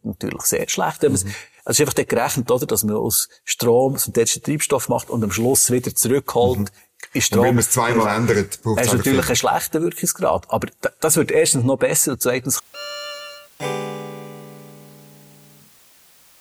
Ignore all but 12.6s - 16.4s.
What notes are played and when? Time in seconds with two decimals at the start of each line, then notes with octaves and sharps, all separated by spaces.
12.75 D5 F6
13.60 D3 G#3 B3 G4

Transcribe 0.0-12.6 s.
natürlich sehr schlecht. Mhm. Es ist einfach gerechnet, oder, dass man aus Strom synthetischen Treibstoff macht und am Schluss wieder zurückholt mhm ist Strom. wenn man es zweimal ändert, braucht es natürlich einen schlechten Wirkungsgrad. Aber das wird erstens noch besser und zweitens